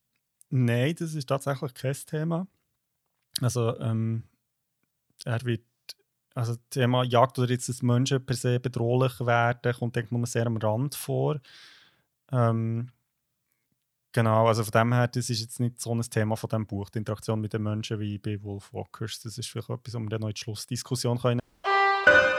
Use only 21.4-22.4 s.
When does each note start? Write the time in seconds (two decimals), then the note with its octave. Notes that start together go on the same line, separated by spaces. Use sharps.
21.65 G4
22.07 C5 D5 D#6 F#6